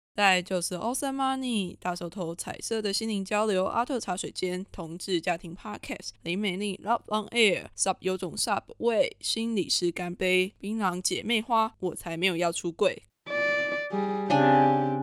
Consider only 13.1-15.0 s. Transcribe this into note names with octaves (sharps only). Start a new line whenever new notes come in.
D5
G3 G#4
C#3 C4 D4 G4 G#5